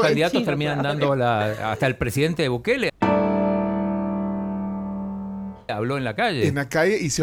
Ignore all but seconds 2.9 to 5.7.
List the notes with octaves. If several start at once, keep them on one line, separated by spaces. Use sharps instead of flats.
D#1 G3 A3 D4 E4 A4 D5 E5